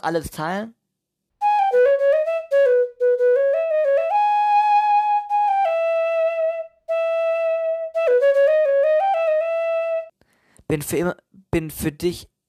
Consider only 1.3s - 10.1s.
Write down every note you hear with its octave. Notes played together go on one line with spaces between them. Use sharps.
G#5
G5
B4
C#5
C#5
D#5
E5
C#5
B4
B4
B4
C#5
E5
D#5
C#5
E5
G#5
G#5
G5
E5
E5
E5
B4
C#5
C#5
D#5
C#5
D#5
G5
E5
D#5
E5